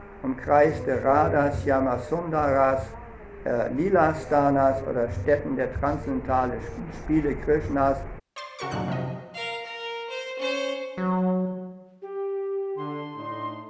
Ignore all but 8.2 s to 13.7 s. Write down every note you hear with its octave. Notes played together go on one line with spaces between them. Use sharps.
C5 D5 C6 A6
C#3 F#4 A#4 C#6
F#2 A#2 D3 D#4 F#6
C3 F3 D#5
A#4 F5
A#4
C5
C#4 C5
F#3
G4
D3 C6
A2 D4 D#4